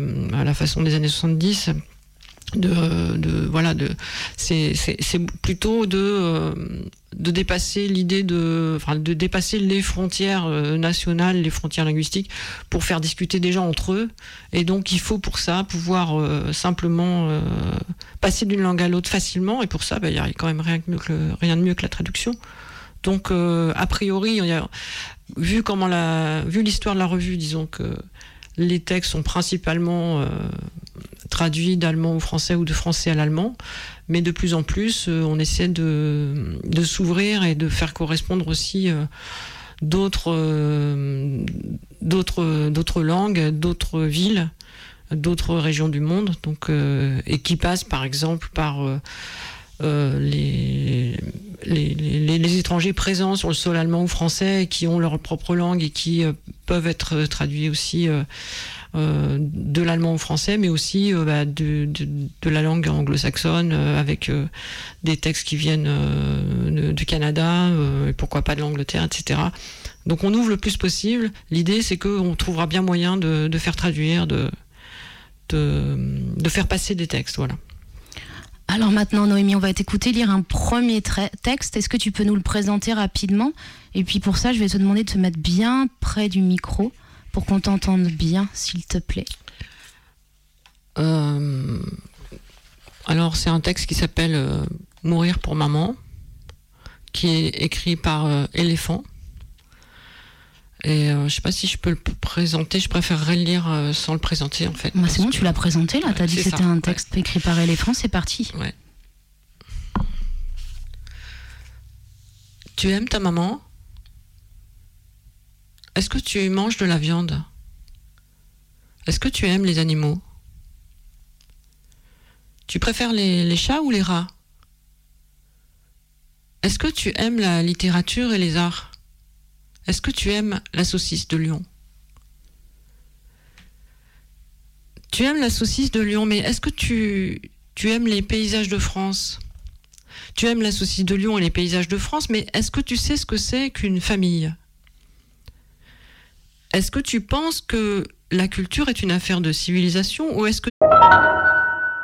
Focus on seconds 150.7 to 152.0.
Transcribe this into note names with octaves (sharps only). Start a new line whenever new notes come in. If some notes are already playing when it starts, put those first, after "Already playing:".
D#5
E6
A#5
F#6